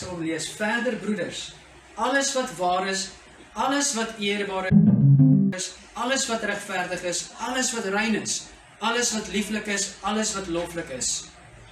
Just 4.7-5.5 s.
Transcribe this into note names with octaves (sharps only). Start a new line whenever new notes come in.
E3 G3 G#3
B2 F3 G3 A#3
C#3
D3 C4
G3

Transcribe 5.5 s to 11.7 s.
is, alles wat regverdig is, alles wat rein is, alles wat lieflik is, alles wat loflik is.